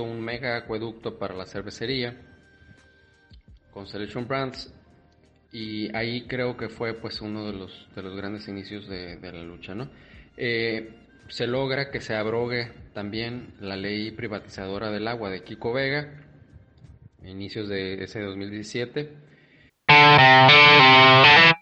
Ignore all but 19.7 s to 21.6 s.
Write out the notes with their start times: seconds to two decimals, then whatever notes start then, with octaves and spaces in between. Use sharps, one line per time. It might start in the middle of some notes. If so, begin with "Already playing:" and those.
19.89 D3
20.18 C3
20.48 D3
20.79 C3
21.24 D3
21.36 E3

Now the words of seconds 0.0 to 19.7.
un mega acueducto para la cervecería con Selection Brands y ahí creo que fue pues uno de los, de los grandes inicios de, la lucha, ¿no? Eh, se logra que se abrogue también la ley privatizadora del agua de Kiko Vega, inicios de ese 2017,